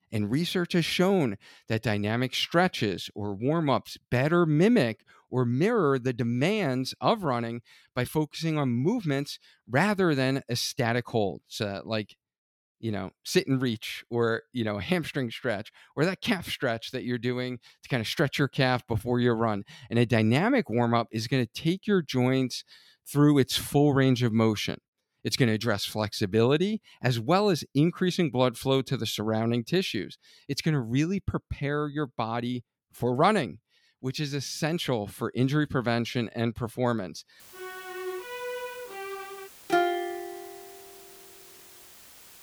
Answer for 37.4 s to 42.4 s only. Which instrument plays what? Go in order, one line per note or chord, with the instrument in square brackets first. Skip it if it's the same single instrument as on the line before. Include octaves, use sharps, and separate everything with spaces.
[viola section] F#4
B4
G4
[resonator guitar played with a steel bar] F4 G4